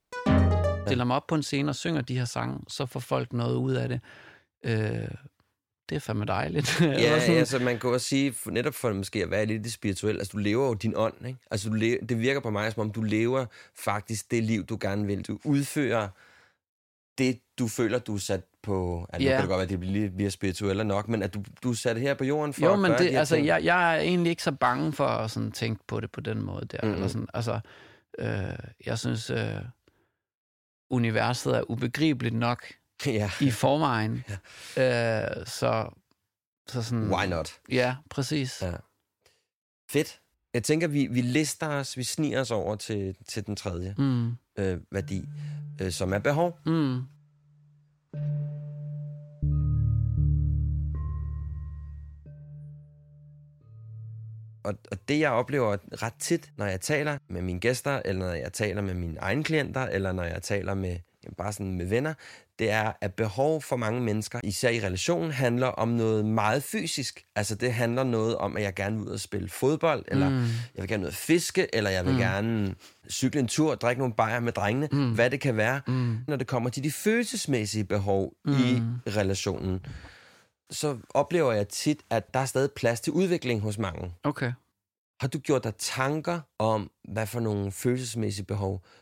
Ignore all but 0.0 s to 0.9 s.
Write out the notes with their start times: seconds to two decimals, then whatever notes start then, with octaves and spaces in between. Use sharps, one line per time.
0.13 B4
0.26 F2 C3 D#3 G#3 C4 D5
0.38 D#5
0.51 G#4
0.64 D5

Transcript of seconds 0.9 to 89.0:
stiller mig op på en scene og synger de her sange, så får folk noget ud af det. Øh, det er fandme dejligt. Ja, sådan. altså man kan også sige, for, netop for måske at være lidt spirituelle, altså du lever jo din ånd, ikke? Altså du lever, det virker på mig, som om du lever faktisk det liv, du gerne vil. Du udfører det, du føler, du er sat på, altså Ja. nu kan det godt være, at det bliver lidt mere spirituelle nok, men at du, du er sat her på jorden for Jo, at men gøre de det, her altså, ting. jeg, jeg er egentlig ikke så bange for at sådan, tænke på det på den måde der. Mhm. Eller sådan, altså, øh, jeg synes, øh, universet er ubegribeligt nok ja, i forvejen. ja. øh, så, så sådan... why not? Ja, præcis. Ja. Fedt. Jeg tænker, vi, vi lister os, vi sniger os over til, til den tredje Mm, øh, værdi, øh, som er behov. mm, Og, og det, jeg oplever ret tit, når jeg taler med mine gæster, eller når jeg taler med mine egne klienter, eller når jeg taler med jamen, bare sådan med venner, det er, at behov for mange mennesker, især i relationen, handler om noget meget fysisk. Altså det handler noget om, at jeg gerne vil ud og spille fodbold, eller Mm. jeg vil gerne ud og fiske, eller jeg vil mm. gerne cykle en tur, drikke nogle bajer med drengene, mm. hvad det kan være. mm, Når det kommer til de følelsesmæssige behov mm. i relationen, så oplever jeg tit, at der er stadig plads til udvikling hos mange. okay. Har du gjort dig tanker om, hvad for nogle følelsesmæssige behov,